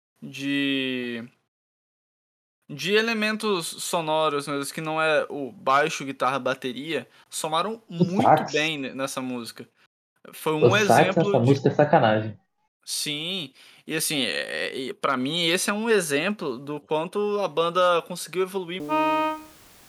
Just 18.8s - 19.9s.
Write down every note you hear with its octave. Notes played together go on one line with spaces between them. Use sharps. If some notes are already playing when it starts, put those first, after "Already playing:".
Already playing: D3
D#4